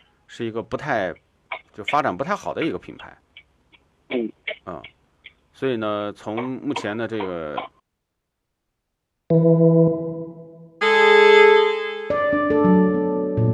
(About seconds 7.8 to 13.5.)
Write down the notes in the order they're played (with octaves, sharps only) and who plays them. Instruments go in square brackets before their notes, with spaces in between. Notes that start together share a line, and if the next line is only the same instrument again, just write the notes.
[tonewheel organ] E3
[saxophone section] G#3 G#4 A4
[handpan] D5
D4
A4
F#3
B3
A#2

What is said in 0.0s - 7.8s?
是一个不太就发展不太好的一个品牌。嗯。啊，所以呢，从目前的这个